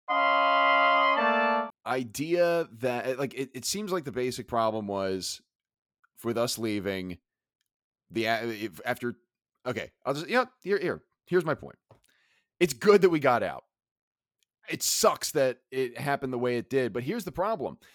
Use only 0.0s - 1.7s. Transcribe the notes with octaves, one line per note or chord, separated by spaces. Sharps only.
C#4 D#5 F5 B5 C6
A3 A#3 D5 A5